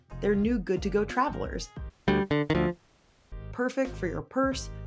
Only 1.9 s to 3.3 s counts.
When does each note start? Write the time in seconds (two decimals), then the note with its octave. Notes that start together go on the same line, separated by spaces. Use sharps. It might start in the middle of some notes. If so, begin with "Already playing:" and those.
2.08 D2 G3
2.31 D3
2.50 D#3
2.55 D2 F3